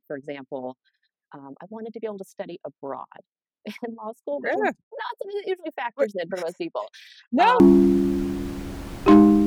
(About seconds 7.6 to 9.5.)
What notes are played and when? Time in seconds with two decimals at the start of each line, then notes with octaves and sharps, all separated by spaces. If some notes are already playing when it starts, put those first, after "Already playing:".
Already playing: G3 C#4 F4
9.06 G#3 D#4 G4